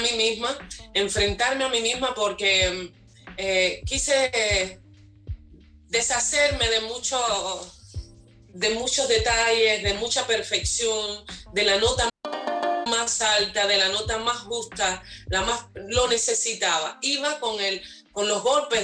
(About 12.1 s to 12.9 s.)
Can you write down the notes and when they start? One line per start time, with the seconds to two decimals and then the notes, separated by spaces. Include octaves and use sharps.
12.25 D4
12.33 C4 D#4
12.47 D4 F4
12.63 D4 F4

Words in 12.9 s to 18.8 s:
más alta, de la nota más justa, la más lo necesitaba. Iba con el con los golpes